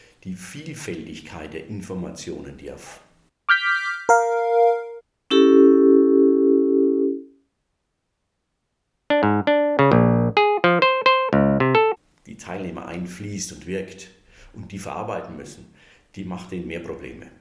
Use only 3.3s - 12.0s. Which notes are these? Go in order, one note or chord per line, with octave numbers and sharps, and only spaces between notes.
D6 F6 G6 B6
A#4 F5
C#4 E4 G4 A4
D4
G#2
D4
C#3
A#1
G#4
F3
C5
C5
C#2
C3
A4